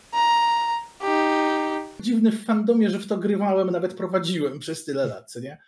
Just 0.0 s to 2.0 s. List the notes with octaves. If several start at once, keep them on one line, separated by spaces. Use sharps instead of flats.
A#5
D#4 G4